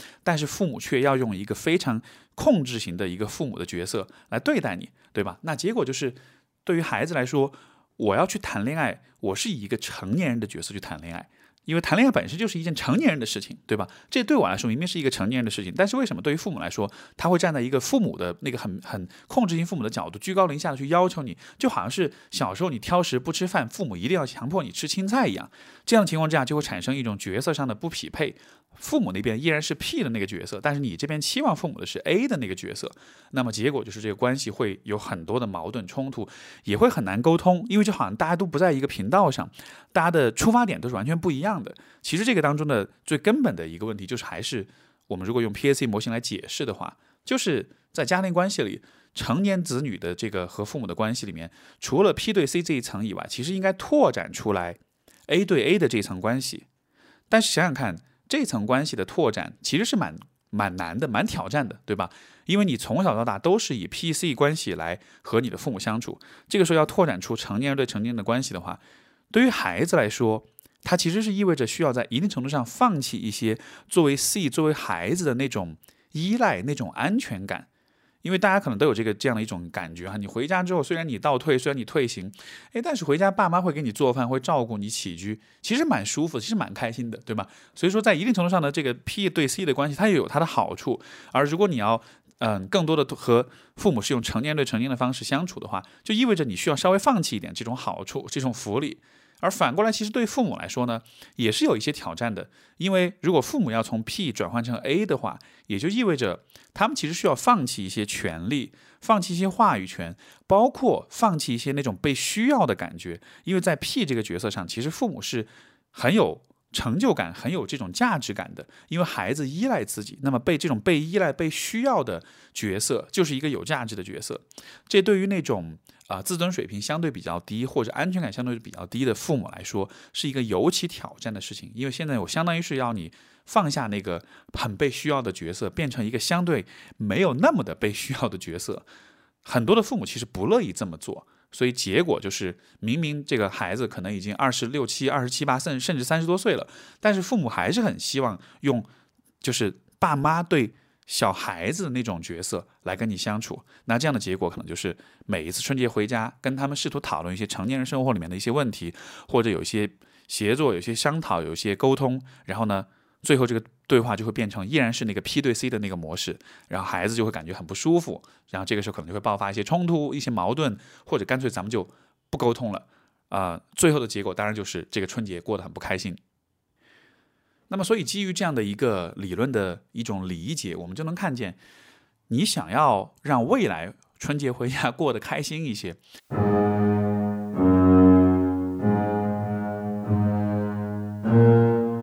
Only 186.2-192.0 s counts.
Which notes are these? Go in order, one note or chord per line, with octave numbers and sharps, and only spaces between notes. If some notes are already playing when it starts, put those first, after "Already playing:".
G#2
F#2
G#2
G#2
G#2
A#2